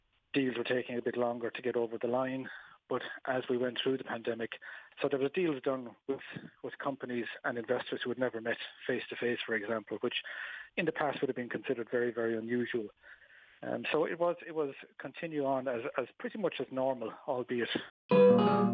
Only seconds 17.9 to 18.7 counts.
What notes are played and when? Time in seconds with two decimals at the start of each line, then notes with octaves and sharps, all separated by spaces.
18.11 G3 B4
18.30 A#2
18.39 G#4
18.47 G3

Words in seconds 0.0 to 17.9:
deals were taking a bit longer to get over the line. But as we went through the pandemic, so there were deals done with, with companies and investors who had never met face to face, for example, which in the past would have been considered very, very unusual. Um, so it was it was continue on as, as pretty much as normal, albeit